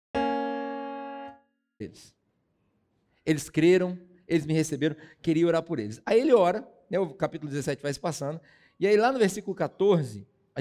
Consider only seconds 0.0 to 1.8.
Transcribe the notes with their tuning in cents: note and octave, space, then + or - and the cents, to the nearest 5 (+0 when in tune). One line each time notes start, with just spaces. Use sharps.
A#3 +0 C#4 +0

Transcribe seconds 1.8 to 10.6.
eles. Eles creram, eles me receberam, queria orar por eles. Aí ele ora, né, o capítulo 17 vai se passando, e aí lá no versículo 14 a